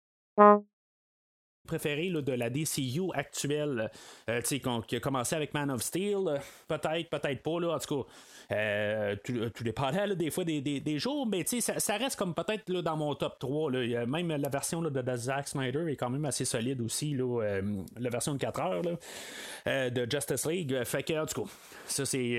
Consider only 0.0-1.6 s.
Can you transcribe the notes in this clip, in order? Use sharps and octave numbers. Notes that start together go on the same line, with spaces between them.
G#3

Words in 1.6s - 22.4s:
préféré de la DCU actuelle, euh, qui a commencé avec Man of Steel. Peut-être, peut-être pas, là, en tout cas, tout, dépend des fois des, jours, mais ça, ça reste comme peut-être dans mon top 3. Là. Même la version là, de, Zack Snyder est quand même assez solide aussi. Là, euh, la version de 4 heures euh, de Justice League. Fait que, en tout cas, ça c'est,